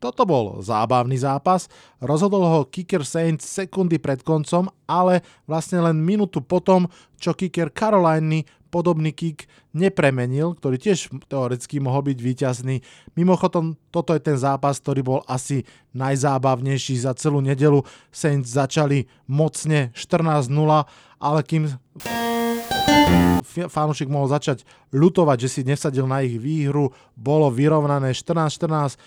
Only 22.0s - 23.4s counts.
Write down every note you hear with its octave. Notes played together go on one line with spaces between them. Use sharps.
A#3
G5
D4
F2